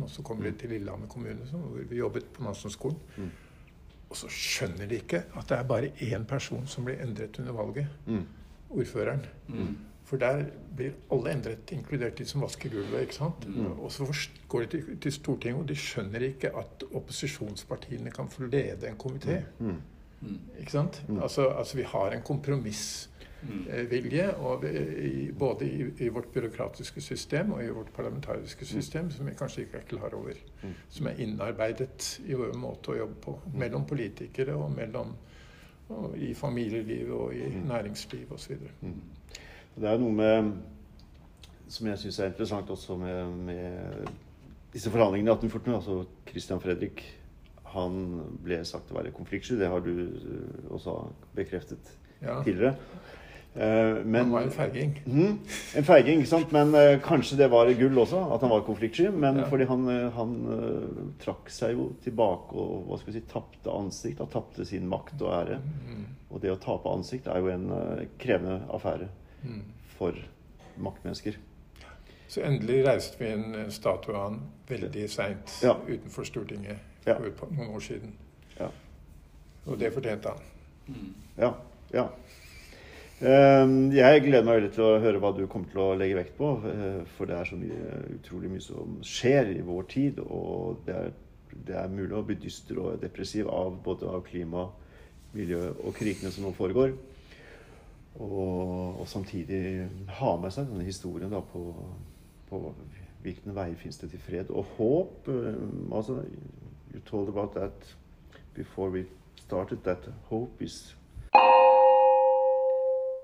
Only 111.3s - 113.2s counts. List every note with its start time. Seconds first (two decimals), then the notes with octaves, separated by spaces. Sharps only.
111.35 C5 G#5 A#5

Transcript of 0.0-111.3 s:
Og så kommer de til Lillehammer kommune, hvor vi jobbet på Nansenskolen. Mm. Og så skjønner de ikke at det er bare én person som blir endret under valget. Mm. Ordføreren. Mm. For der blir alle endret, inkludert de som vasker gulvet. ikke sant? Mm. Og så går de til, til Stortinget, og de skjønner ikke at opposisjonspartiene kan få lede en komité. Mm. Mm. Ikke sant? Mm. Altså, altså vi har en kompromissvilje, Mm. og vi- både i, i vårt byråkratiske system og i vårt parlamentariske system, som vi kanskje ikke er klar over. Mm. Som er innarbeidet i vår måte å jobbe på. Mellom politikere og mellom og i familielivet og i Mm. næringsliv osv. Det er noe med som jeg syns er interessant også med, med disse forhandlingene i 1814. Altså Christian Fredrik han ble sagt å være konfliktsky. Det har du eh, også bekreftet Ja. tidligere. Eh, men Han var en feiging. Mm, en feiging, ikke sant? Men eh, kanskje det var gull også, at han var konfliktsky. Men Ja. fordi han, han trakk seg jo tilbake og hva skal vi si, tapte ansikt. Han tapte sin makt og ære. Mm. Og det å tape ansikt er jo en krevende affære. For maktmennesker. Så endelig reiste vi en statue av han veldig seint Ja. utenfor Stortinget Ja. for noen år siden. Ja. Og det fortjente han. Mm. Ja. ja. Eh, Jeg gleder meg veldig til å høre hva du kommer til å legge vekt på. eh, For det er så mye, utrolig mye som skjer i vår tid. Og det er, det er mulig å bli dyster og depressiv av både av klima, miljø og krigene som nå foregår. Og, og samtidig ha med seg denne historien da på, på hvilken veier finnes det til fred og håp. eh, Altså, you told about that before we started, that hope is